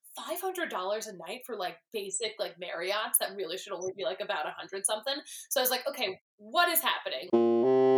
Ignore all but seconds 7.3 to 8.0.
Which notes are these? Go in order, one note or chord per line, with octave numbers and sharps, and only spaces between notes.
A#2
C3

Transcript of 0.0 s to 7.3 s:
five hundred dollars a night for like basic like Marriott's that really should only be like about a hundred something. So I was like, okay, what is happening?